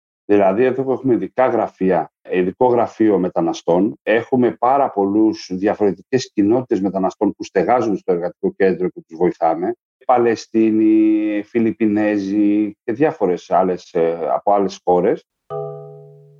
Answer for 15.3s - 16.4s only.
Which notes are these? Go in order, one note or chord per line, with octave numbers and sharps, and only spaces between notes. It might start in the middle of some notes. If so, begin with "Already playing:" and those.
D3 G#4 B4 E5 G5 D#6